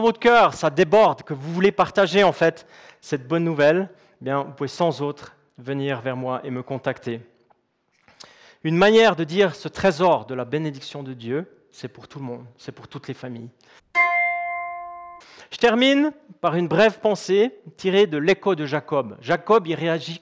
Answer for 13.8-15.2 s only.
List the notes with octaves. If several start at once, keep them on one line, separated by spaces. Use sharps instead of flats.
F4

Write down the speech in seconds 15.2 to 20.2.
Je termine par une brève pensée tirée de l'écho de Jacob. Jacob, il réagit